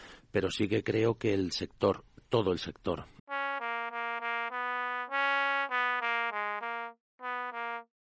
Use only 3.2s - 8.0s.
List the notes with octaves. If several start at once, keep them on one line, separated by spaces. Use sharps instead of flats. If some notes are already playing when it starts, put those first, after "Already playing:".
C#4
A#3
A#3
A#3
B3
C#4
B3
A#3
G#3
A#3
B3
A#3